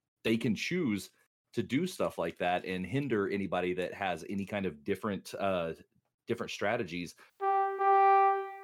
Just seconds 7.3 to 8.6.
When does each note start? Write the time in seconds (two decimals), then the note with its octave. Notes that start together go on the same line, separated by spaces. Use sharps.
7.41 G4
7.79 G4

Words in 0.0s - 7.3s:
they can choose to do stuff like that and hinder anybody that has any kind of different uh different strategies